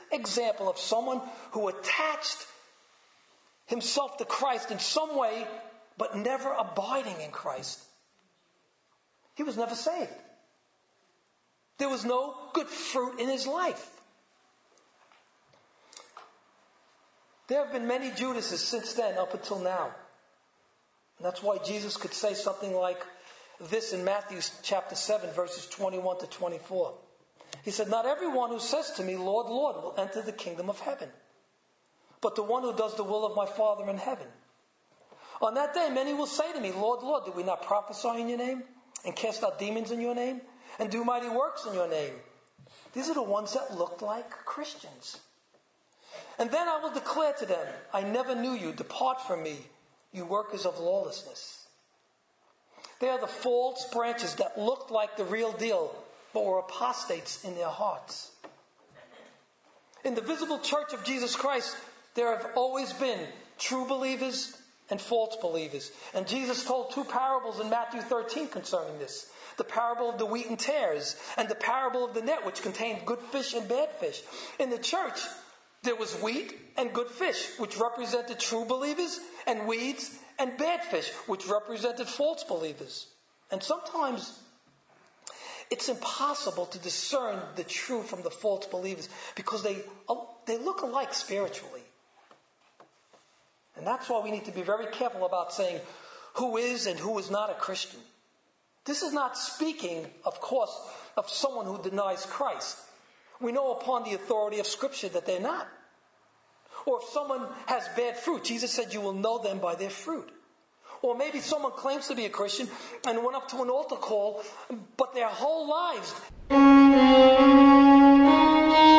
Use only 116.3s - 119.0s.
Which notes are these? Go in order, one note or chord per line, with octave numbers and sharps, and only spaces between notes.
C#4
C4
C#4
D#4
D#4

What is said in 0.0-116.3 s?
example of someone who attached himself to Christ in some way, but never abiding in Christ. He was never saved. There was no good fruit in his life. There have been many Judases since then up until now. And that's why Jesus could say something like this in Matthew chapter 7, verses 21 to 24. He said, Not everyone who says to me, Lord, Lord, will enter the kingdom of heaven, but the one who does the will of my Father in heaven. On that day, many will say to me, Lord, Lord, did we not prophesy in your name, and cast out demons in your name, and do mighty works in your name? These are the ones that looked like Christians. And then I will declare to them, I never knew you. Depart from me, you workers of lawlessness. They are the false branches that looked like the real deal, but were apostates in their hearts. In the visible church of Jesus Christ, there have always been true believers and false believers. And Jesus told two parables in Matthew 13 concerning this the parable of the wheat and tares, and the parable of the net, which contained good fish and bad fish. In the church, there was wheat and good fish, which represented true believers, and weeds and bad fish, which represented false believers. And sometimes it's impossible to discern the true from the false believers because they, they look alike spiritually. And that's why we need to be very careful about saying who is and who is not a Christian. This is not speaking, of course, of someone who denies Christ. We know upon the authority of Scripture that they're not. Or if someone has bad fruit, Jesus said, You will know them by their fruit. Or maybe someone claims to be a Christian and went up to an altar call, but their whole lives